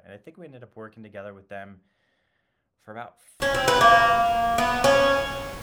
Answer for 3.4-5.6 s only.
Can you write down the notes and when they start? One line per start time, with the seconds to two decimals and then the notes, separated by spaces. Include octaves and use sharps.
3.42 C#4
3.55 C4
3.68 B3
3.81 A#3
4.58 B3
4.84 C#4